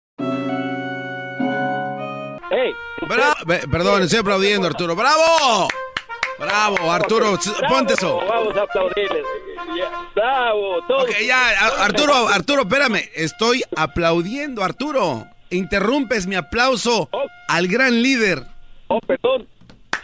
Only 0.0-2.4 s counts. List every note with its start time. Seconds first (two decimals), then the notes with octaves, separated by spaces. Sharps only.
0.19 C3 F#3 C#4 E5
0.49 F#5
1.39 C#3 G#3 D#4 G#4 F#5
1.99 D#5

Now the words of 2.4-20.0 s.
Ey, Bra- Ve- Perdón, estoy aplaudiendo, Arturo. ¡Bravo! ¡Bravo, Arturo! Ponte eso. Vamos a aplaudirle. Ya, Bravo, todos. Ok, ya, Arturo, Arturo, espérame. Estoy aplaudiendo, Arturo. Interrumpes mi aplauso al gran líder. Oh, perdón.